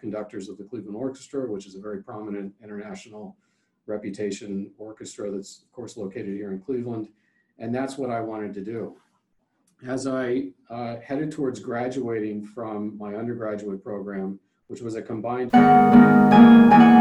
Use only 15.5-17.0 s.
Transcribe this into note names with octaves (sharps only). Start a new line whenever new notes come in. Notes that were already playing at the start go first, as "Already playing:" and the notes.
G#2 D#3 G#3 B3 F#5
G#2 D#3 G#3 B3
G#2 E3 A#3 G#5
G#2 E3 A#3 G#5
F#5